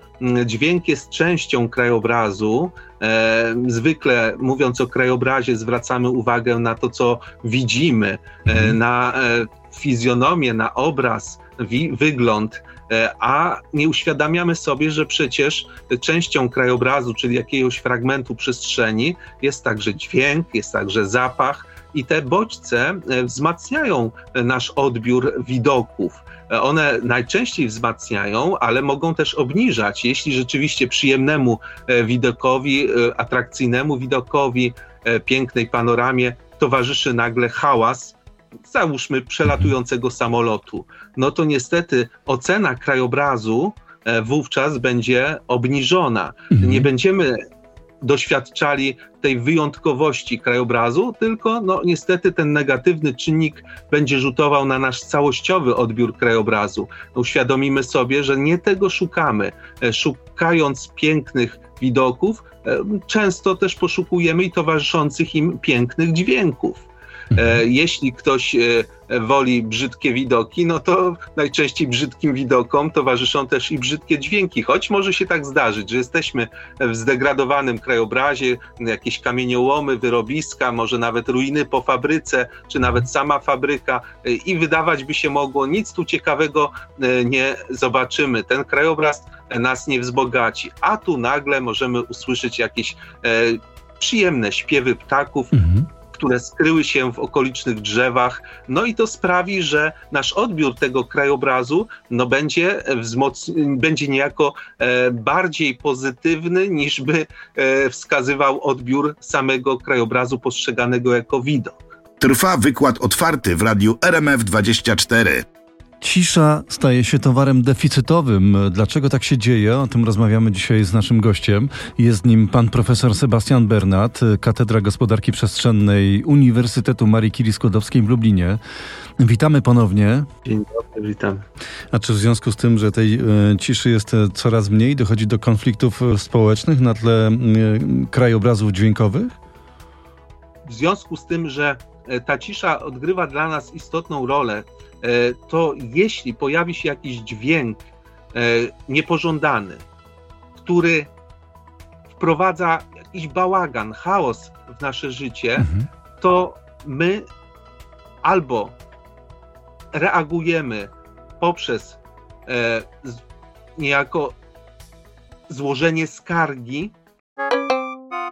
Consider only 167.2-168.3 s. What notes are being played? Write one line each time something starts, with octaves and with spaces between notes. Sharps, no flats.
C#4 G#4 C#5
C#4 B4 D6
C4
F4 F#5 D#6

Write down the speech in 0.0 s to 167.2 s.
mm, dźwięk jest częścią krajobrazu. E, zwykle mówiąc o krajobrazie, zwracamy uwagę na to, co widzimy, e, mhm. na e, fizjonomię, na obraz, wi- wygląd, e, a nie uświadamiamy sobie, że przecież częścią krajobrazu, czyli jakiegoś fragmentu przestrzeni, jest także dźwięk, jest także zapach. I te bodźce e, wzmacniają nasz odbiór widoków. E, one najczęściej wzmacniają, ale mogą też obniżać, jeśli rzeczywiście przyjemnemu widokowi, atrakcyjnemu widokowi, pięknej panoramie towarzyszy nagle hałas, załóżmy przelatującego samolotu, no to niestety ocena krajobrazu e, wówczas będzie obniżona. Mhm. Nie będziemy doświadczali tej wyjątkowości krajobrazu, tylko no, niestety ten negatywny czynnik będzie rzutował na nasz całościowy odbiór krajobrazu. No, uświadomimy sobie, że nie tego szukamy. E, szukając pięknych widoków, e, często też poszukujemy i towarzyszących im pięknych dźwięków. E, jeśli ktoś e, woli brzydkie widoki, no to najczęściej brzydkim widokom towarzyszą też i brzydkie dźwięki, choć może się tak zdarzyć, że jesteśmy w zdegradowanym krajobrazie, jakieś kamieniołomy, wyrobiska, może nawet ruiny po fabryce, czy nawet sama fabryka e, i wydawać by się mogło, nic tu ciekawego nie zobaczymy. Ten krajobraz nas nie wzbogaci, a tu nagle możemy usłyszeć jakieś przyjemne śpiewy ptaków, mhm które skryły się w okolicznych drzewach. No i to sprawi, że nasz odbiór tego krajobrazu no, będzie, wzmoc- będzie niejako e, bardziej pozytywny niż by e, wskazywał odbiór samego krajobrazu postrzeganego jako widok. Trwa wykład otwarty w radiu RMF24. Cisza staje się towarem deficytowym. Dlaczego tak się dzieje? O tym rozmawiamy dzisiaj z naszym gościem. Jest nim pan profesor Sebastian Bernat, Katedra Gospodarki Przestrzennej Uniwersytetu Marii Curie Skłodowskiej w Lublinie. Witamy ponownie. Dzień dobry, witam. A czy w związku z tym, że tej e, ciszy jest e, coraz mniej, dochodzi do konfliktów e, społecznych na tle krajobrazów dźwiękowych? W związku z tym, że ta cisza odgrywa dla nas istotną rolę, to jeśli pojawi się jakiś dźwięk e, niepożądany, który wprowadza jakiś bałagan, chaos w nasze życie, mhm. to my albo reagujemy poprzez e, niejako złożenie skargi,